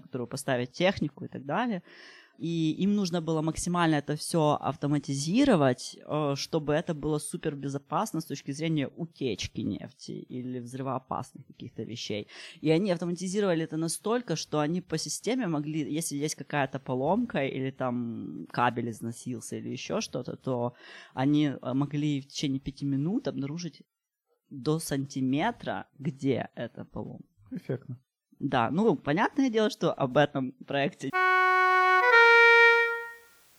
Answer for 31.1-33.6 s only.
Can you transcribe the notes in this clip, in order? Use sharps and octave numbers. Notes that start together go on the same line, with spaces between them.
F#4
B4
A#4